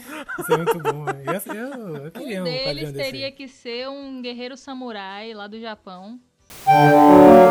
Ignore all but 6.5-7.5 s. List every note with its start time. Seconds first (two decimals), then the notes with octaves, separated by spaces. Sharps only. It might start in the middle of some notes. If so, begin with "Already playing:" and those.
6.68 D3 G5
6.87 D3
7.06 F#3
7.25 A#3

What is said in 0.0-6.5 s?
Ia ser muito bom. né? Eu, eu, eu queria Um um deles desse. teria aí. que ser um guerreiro samurai lá do Japão,